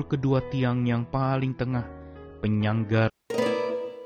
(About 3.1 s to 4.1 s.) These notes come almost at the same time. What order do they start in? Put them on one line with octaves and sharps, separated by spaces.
A#4 D#5 B3 D5 E4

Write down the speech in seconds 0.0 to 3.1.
kedua tiang yang paling tengah, penyangga